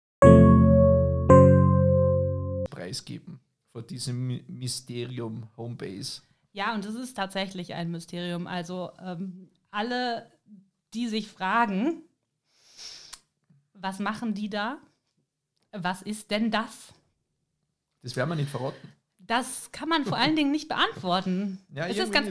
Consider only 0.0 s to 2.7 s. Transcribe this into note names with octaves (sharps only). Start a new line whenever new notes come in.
E2 C3 F3 A3 C#5
F#2 C#3 F#3 C5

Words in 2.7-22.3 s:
preisgeben von diesem Mysterium Homebase. Ja, und es ist tatsächlich ein Mysterium. Also ähm, alle, die sich fragen, was machen die da? Was ist denn das? Das werden wir nicht verraten. Das kann man vor allen Dingen nicht beantworten. Ja, es ist ganz